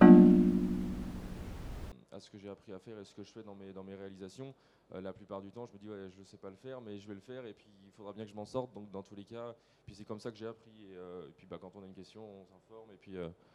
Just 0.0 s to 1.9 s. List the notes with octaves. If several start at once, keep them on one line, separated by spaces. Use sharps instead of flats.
F#3 G3 A#3 B3 D4 F4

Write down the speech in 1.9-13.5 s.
ce que j'ai appris à faire et ce que je fais dans mes, dans mes réalisations, euh, la plupart du temps, je me dis ouais, je ne sais pas le faire, mais je vais le faire et puis il faudra bien que je m'en sorte. Donc dans tous les cas, puis c'est comme ça que j'ai appris. Et, euh, puis bah, quand on a une question, on s'informe et puis